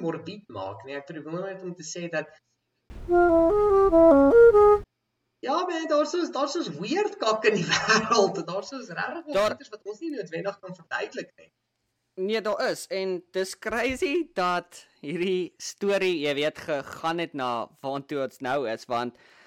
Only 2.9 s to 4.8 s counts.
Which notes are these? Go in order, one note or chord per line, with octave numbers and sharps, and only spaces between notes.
F4
E4
G#4
G4
E4
C#4
A#4
G#4